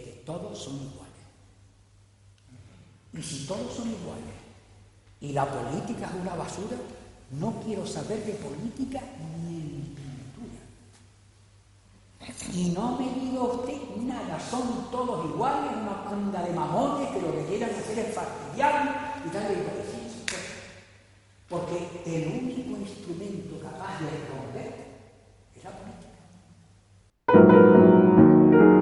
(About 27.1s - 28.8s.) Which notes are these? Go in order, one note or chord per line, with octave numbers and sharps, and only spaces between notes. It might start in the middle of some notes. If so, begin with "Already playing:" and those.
B4
A#1 G#2 F#3 A#4
B4
A#4
A#1 G#2 F#3
D#2 D#3 F#3
A#4
D#3 F#3 G#4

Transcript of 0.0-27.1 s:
que todos son iguales. Y si todos son iguales y la política es una basura, no quiero saber de política ni en pintura. Y no me diga usted nada, son todos iguales, una banda de mamones que lo que quieran hacer es fastidiar y y cual. Porque el único instrumento capaz de romper es la política.